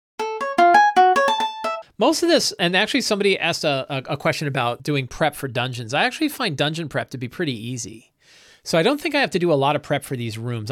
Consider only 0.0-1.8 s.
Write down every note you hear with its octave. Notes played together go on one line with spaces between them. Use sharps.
A4
C#5
F4
G#5
F#4
C#5
A5
A5
E5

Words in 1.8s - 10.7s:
Most of this, and actually somebody asked a, a, question about doing prep for dungeons. I actually find dungeon prep to be pretty easy. So I don't think I have to do a lot of prep for these rooms.